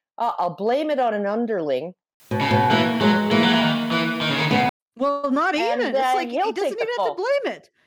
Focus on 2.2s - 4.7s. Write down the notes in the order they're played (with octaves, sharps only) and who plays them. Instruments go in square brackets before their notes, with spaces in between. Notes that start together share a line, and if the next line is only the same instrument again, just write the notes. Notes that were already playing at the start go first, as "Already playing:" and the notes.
[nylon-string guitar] B2
[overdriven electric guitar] C#3
[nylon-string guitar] B2
[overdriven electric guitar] E3 [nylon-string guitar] A#3
[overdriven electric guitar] F#3 [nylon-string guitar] G#3
[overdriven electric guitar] E3 [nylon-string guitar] A#3
[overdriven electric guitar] F#3
E3
D#3
E3
D#3
C#3
D#3
[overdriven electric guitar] C#3 [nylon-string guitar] B3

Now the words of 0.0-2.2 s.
Uh, I'll blame it on an underling.